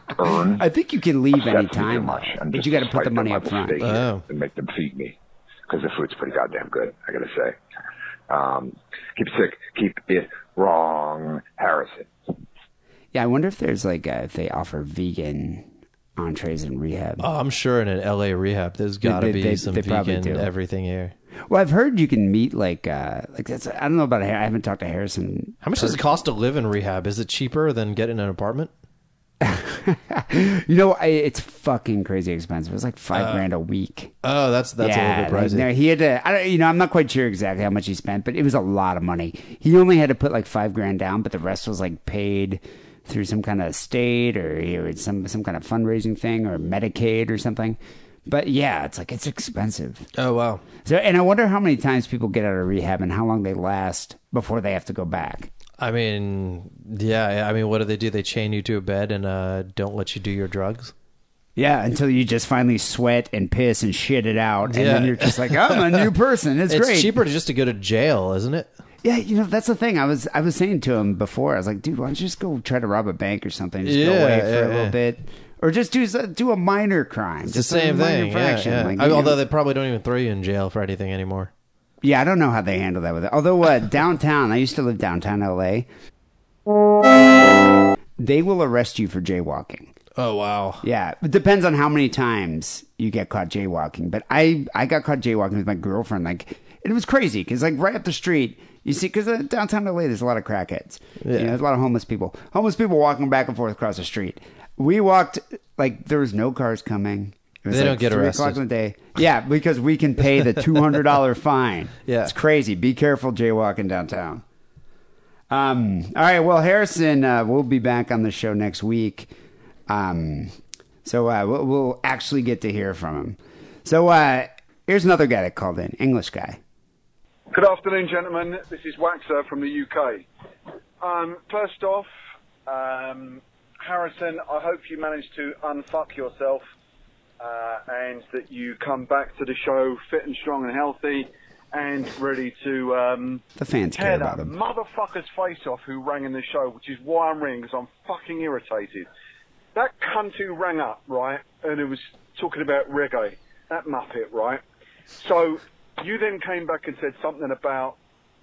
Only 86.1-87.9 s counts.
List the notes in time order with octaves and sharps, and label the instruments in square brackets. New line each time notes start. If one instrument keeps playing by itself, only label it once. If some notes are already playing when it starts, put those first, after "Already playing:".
[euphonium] G#3
[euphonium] C4 [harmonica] E5
[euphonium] G2